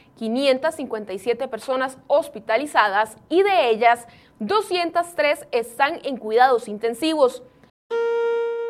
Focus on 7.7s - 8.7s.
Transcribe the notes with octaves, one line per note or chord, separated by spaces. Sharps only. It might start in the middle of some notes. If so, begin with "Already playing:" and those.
A#4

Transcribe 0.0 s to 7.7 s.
557 personas hospitalizadas y de ellas 203 están en cuidados intensivos.